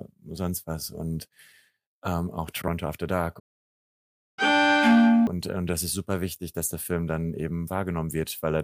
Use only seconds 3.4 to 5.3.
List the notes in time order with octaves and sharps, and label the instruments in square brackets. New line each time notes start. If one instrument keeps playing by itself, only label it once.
[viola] D4 G5
[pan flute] A#3